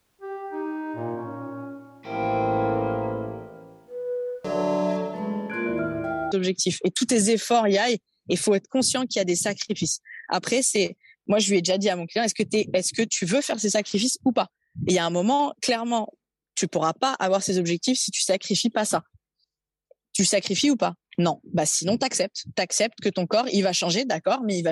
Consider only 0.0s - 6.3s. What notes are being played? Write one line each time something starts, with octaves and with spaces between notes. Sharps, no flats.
G4
D#4
A#2
C#4
A1 F3 A#3 E4 B4 G5
B4
D3 F#3 E5
E2 G#3 A3 C#4 B4 A5
A#3 C4 F4 C6 F#6 G#6 D7
D#2 E4 D5
A2 E5 F6
E5 F5 G5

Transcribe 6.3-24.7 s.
objectif et tous tes efforts y aillent. Et faut être conscient qu'il y a des sacrifices. Après, c'est moi je lui ai déjà dit à mon client, est-ce que t'es, est-ce que tu veux faire ces sacrifices ou pas? Et il y a un moment, clairement, tu pourras pas avoir ces objectifs si tu sacrifies pas ça. Tu sacrifies ou pas? Non, bah sinon t'acceptes, t'acceptes que ton corps il va changer, d'accord, mais il va